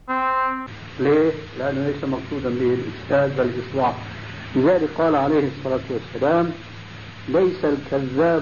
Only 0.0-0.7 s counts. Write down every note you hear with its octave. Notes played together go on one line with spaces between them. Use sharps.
C4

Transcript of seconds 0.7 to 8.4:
ليه؟ لأنه ليس مقصودا به الإفساد بل الإصلاح لذلك قال عليه الصلاة والسلام ليس الكذاب